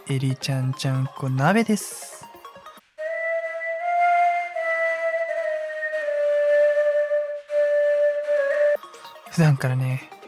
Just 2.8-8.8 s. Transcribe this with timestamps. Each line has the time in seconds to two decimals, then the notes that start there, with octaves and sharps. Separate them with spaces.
2.99 D#5
3.07 E5
3.44 E5
3.80 F5
4.54 E5
5.28 D#5
5.36 E5
5.44 D#5
5.92 D#5
6.02 D5
7.49 D5
8.23 D5
8.37 C#5
8.51 D#5
8.54 D5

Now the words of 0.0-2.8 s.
エリちゃんちゃんこ鍋です。